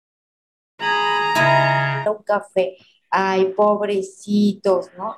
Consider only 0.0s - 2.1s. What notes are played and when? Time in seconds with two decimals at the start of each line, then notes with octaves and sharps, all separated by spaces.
0.82 G#4 A#5 B5
1.35 C#3 E4 D#5 E5 G#5